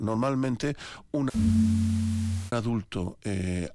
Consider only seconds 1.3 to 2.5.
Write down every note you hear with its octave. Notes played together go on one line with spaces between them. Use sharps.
F#2 A3